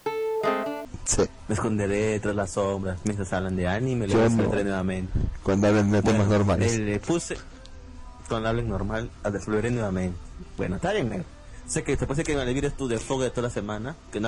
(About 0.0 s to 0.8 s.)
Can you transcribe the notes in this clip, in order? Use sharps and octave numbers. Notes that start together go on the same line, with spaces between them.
A4
G#3 A3 C4
D4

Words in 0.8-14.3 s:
Sí. me esconderé tras las sombras, mientras hablan de anime, no. saldré nuevamente. Cuando hablan de temas Bueno, normales. Le puse cuando hablen normal a resolveré nuevamente. Bueno, está bien. Sé que te parece que me es tu desfogue de toda la semana, que no